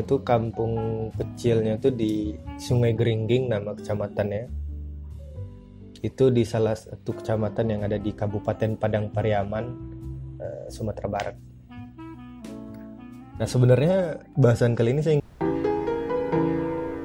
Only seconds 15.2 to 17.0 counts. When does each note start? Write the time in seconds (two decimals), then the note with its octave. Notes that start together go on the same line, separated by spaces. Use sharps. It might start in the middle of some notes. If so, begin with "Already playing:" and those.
15.41 E2 C#3 E3 G4
15.64 G#4
15.87 A#4
16.09 B4
16.32 E2 C#3 E3 A#4